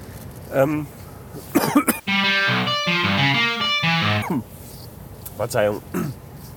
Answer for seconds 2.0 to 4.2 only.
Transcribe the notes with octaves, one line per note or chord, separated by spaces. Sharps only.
G3
G3
B1
D5
F3
G2
C#3
A#3
D5
E3
G#2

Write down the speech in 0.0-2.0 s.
Ähm,